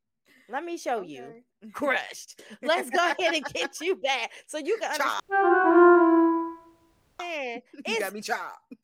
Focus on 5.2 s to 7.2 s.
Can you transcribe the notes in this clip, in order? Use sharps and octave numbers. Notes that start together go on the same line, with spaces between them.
G4
F4
F#4
E4
F4
E4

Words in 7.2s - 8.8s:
understand. You got me chopped.